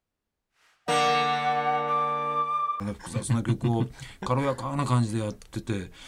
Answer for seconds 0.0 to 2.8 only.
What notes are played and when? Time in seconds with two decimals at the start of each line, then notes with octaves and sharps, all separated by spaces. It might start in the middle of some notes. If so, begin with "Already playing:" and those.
0.88 D3 A#3 F#5
1.88 D6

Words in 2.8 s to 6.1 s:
あの複雑な曲を軽やかな感じでやってて、